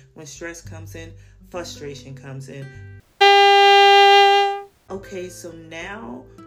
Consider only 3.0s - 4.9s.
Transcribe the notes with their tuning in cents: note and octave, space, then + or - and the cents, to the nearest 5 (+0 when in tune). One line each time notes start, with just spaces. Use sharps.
G4 +35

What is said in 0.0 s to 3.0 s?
When stress comes in, frustration comes in.